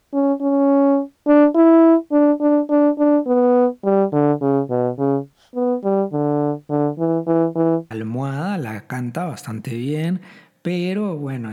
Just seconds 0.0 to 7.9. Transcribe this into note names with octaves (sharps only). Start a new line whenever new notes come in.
C#4
C#4
D4
E4
D4
D4
D4
D4
B3
G3
D3
C#3
B2
C#3
B3
G3
D3
D3
E3
E3
E3